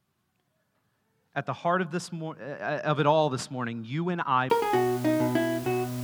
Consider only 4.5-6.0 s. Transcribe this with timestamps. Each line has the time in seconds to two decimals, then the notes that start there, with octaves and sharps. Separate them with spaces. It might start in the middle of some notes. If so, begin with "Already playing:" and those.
4.51 A#4
4.62 G#4
4.73 B2 F#4
5.05 D#4
5.20 B2
5.35 E4
5.66 B2 F#4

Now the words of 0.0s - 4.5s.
At the heart of, this mor- uh, of it all this morning, you and I